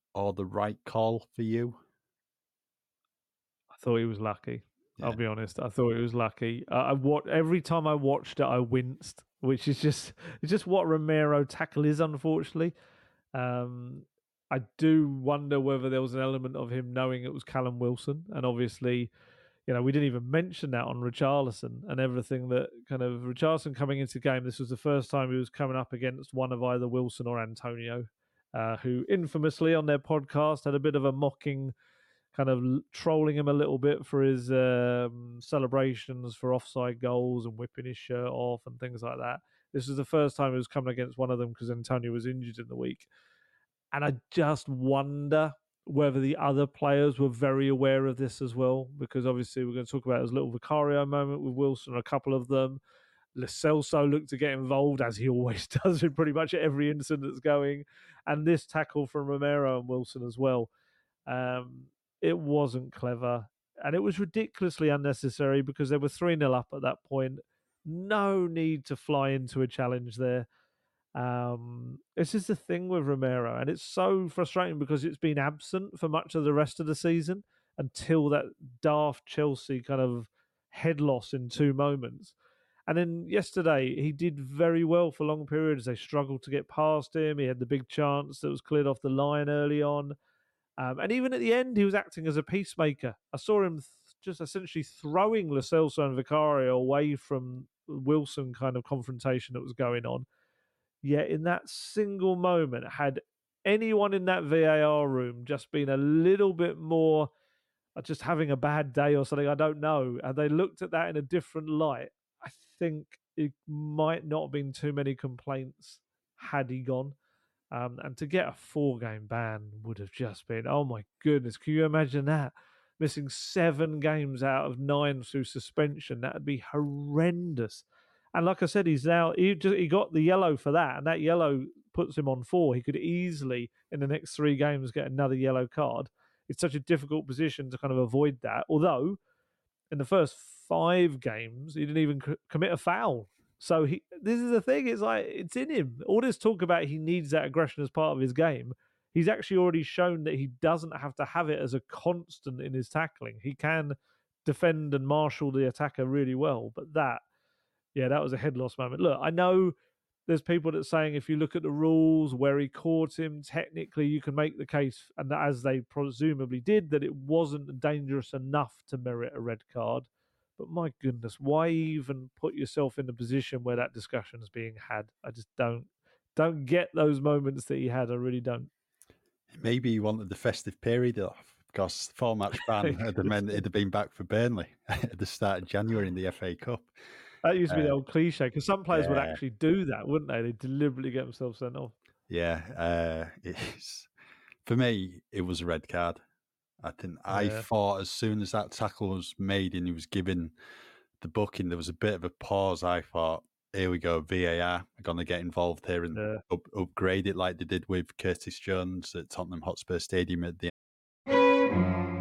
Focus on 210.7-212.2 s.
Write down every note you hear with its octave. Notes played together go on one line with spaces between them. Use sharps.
C#4 B4
F#2 F3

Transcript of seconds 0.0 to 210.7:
or the right call for you? I thought he was lucky. Yeah. I'll be honest. I thought he was lucky. Uh, I what every time I watched it, I winced, which is just it's just what Romero tackle is. Unfortunately, um, I do wonder whether there was an element of him knowing it was Callum Wilson, and obviously, you know, we didn't even mention that on Richarlison and everything that kind of Richarlison coming into the game. This was the first time he was coming up against one of either Wilson or Antonio, uh, who infamously on their podcast had a bit of a mocking kind of trolling him a little bit for his um, celebrations for offside goals and whipping his shirt off and things like that. This was the first time he was coming against one of them because Antonio was injured in the week. And I just wonder whether the other players were very aware of this as well, because obviously we're going to talk about his little Vicario moment with Wilson, a couple of them. Lo Celso looked to get involved, as he always does in pretty much every incident that's going. And this tackle from Romero and Wilson as well. Um, it wasn't clever. And it was ridiculously unnecessary because they were 3 0 up at that point. No need to fly into a challenge there. Um, this is the thing with Romero, and it's so frustrating because it's been absent for much of the rest of the season until that daft Chelsea kind of head loss in two moments. And then yesterday, he did very well for long periods. They struggled to get past him. He had the big chance that was cleared off the line early on. Um, and even at the end, he was acting as a peacemaker. I saw him th- just essentially throwing Celso and Vicario away from Wilson kind of confrontation that was going on. Yet in that single moment, had anyone in that VAR room just been a little bit more uh, just having a bad day or something, I don't know, and they looked at that in a different light, I think it might not have been too many complaints had he gone. Um, and to get a four game ban would have just been, oh my goodness, can you imagine that? Missing seven games out of nine through suspension. That would be horrendous. And like I said, he's now, he, just, he got the yellow for that, and that yellow puts him on four. He could easily, in the next three games, get another yellow card. It's such a difficult position to kind of avoid that. Although, in the first five games, he didn't even c- commit a foul. So he, this is the thing. It's like it's in him. All this talk about he needs that aggression as part of his game. He's actually already shown that he doesn't have to have it as a constant in his tackling. He can defend and marshal the attacker really well. But that, yeah, that was a head loss moment. Look, I know there's people that saying if you look at the rules where he caught him, technically you can make the case, and as they presumably did, that it wasn't dangerous enough to merit a red card. But my goodness, why even put yourself in the position where that discussion is being had? I just don't don't get those moments that he had. I really don't. Maybe he wanted the festive period off because four match ban had meant it'd have been back for Burnley at the start of January in the FA Cup. That used to be uh, the old cliche because some players yeah. would actually do that, wouldn't they? They deliberately get themselves sent off. Yeah, uh, for me. It was a red card. I think yeah. I thought as soon as that tackle was made and he was given the booking, there was a bit of a pause. I thought, here we go, VAR are going to get involved here and yeah. up, upgrade it like they did with Curtis Jones at Tottenham Hotspur Stadium at the